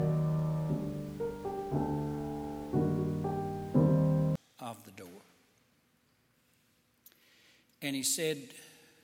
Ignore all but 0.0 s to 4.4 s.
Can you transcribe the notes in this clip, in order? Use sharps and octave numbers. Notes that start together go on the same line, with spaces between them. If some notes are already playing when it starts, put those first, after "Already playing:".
Already playing: D#2 D#3 F#3 D5
D2 D3 G3
A#4
G4
D2 D3 A3
G2 D#3 G3 A#3 F#4
F#4
G4
D#2 D#3 G3 C4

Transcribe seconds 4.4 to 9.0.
of the door. And he said,